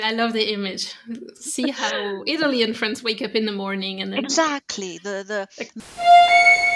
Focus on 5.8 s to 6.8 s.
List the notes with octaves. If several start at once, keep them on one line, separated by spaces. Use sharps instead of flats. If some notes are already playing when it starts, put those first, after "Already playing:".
F5
C#7